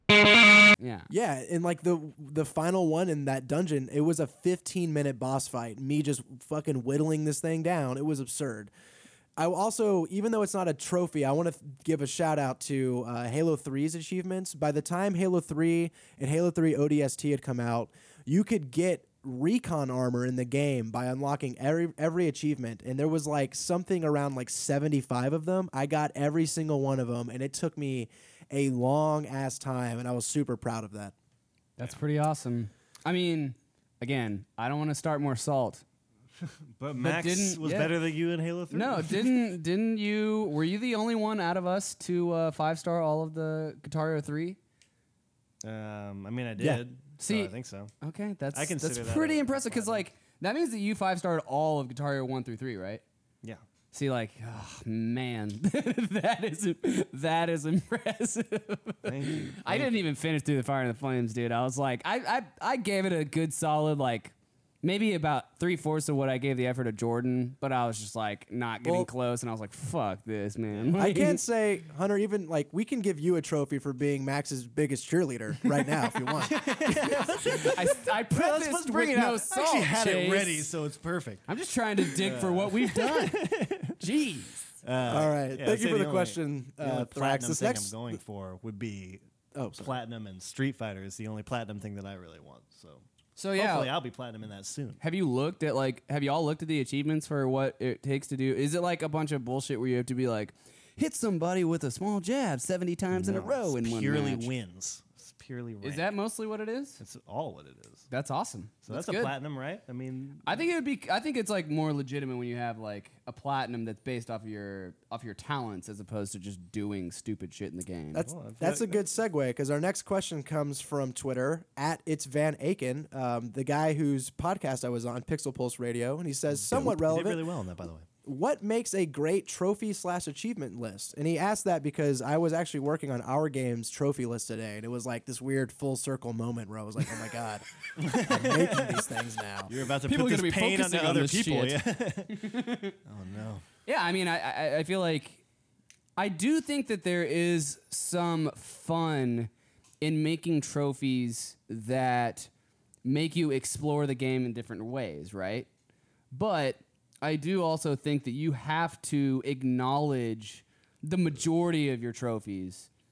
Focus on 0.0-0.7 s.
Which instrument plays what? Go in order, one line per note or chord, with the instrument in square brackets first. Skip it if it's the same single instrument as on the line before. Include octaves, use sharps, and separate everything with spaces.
[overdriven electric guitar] G#3
G#3
A#3
G#3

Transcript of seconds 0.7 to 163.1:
Yeah. Yeah, and like the the final one in that dungeon, it was a 15 minute boss fight. Me just fucking whittling this thing down. It was absurd. I also, even though it's not a trophy, I want to give a shout out to uh, Halo 3's achievements. By the time Halo 3 and Halo 3 ODST had come out, you could get recon armor in the game by unlocking every every achievement and there was like something around like 75 of them i got every single one of them and it took me a long ass time and i was super proud of that That's pretty awesome. I mean, again, I don't want to start more salt. But Max didn't- was yeah. better than you in Halo Three. No, didn't didn't you? Were you the only one out of us to uh, five star all of the Guitar three? Um, I mean, I did. See- I think so. Okay, that's I consider that's that pretty a- impressive because like that means that you five starred all of Guitar Hero one through three, right? Yeah. See, like, oh, man, that is that is impressive. Thank you. I didn't even finish through the Fire and the Flames, dude. I was like, I I, I gave it a good solid like. Maybe about three fourths of what I gave the effort to Jordan, but I was just like not getting Well- close, and I was like, "Fuck this, man!" I can't say, Hunter, even like we can give you a trophy for being Max's biggest cheerleader right now if you want. I, I prefaced let's, let's bring with it no out. salt, I actually had Chase. it ready, so it's perfect. I'm just trying to dig for what we've done. Jeez. All right. Yeah, Thank you say for the, only- question, The only uh, Thrax. platinum This thing next, I'm going for would be Oh, sorry. platinum and Street Fighter is the only platinum thing that I really want. So So yeah, Hopefully, I'll be platinum in that soon. Have you looked at like have you all looked at the achievements for what it takes to do? Is it like a bunch of bullshit where you have to be like hit somebody with a small jab 70 times in a row in one purely match? wins. It's purely. Is that mostly what it is? It's all what it is. That's awesome. So that's, a good. platinum, right? I mean, I think it would be. I think it's like more legitimate when you have like a platinum that's based off of your off your talents as opposed to just doing stupid shit in the game. That's Well, I feel that's a like good segue because our next question comes from Twitter at it's Van Aken, um, the guy whose podcast I was on, Pixel Pulse Radio, and he says somewhat you did relevant. really well on that, by the way. What makes a great trophy slash achievement list? And he asked that because I was actually working on our game's trophy list today, and it was like this weird full circle moment where I was like, "Oh my god, I'm making these things now." You're about to People put are this be pain onto on other people. shit. Yeah. oh no. Yeah, I mean, I, I I feel like I do think that there is some fun in making trophies that make you explore the game in different ways, right? But I do also think that you have to acknowledge the majority of your trophies